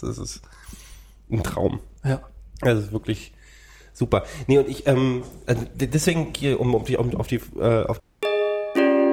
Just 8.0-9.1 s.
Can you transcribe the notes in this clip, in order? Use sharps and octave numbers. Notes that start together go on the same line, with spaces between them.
G#4 D#5
C#4 F4 G4 D5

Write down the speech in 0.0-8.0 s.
Das ist ein Traum. ja. Also es ist wirklich super. Nee, und ich, ähm, also deswegen hier, um, um, die, um auf die, äh, auf